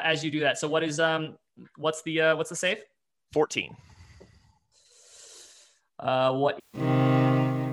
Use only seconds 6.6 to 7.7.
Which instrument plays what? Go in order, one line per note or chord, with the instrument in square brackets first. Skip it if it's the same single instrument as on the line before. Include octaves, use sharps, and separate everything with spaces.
[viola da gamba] C3 D#3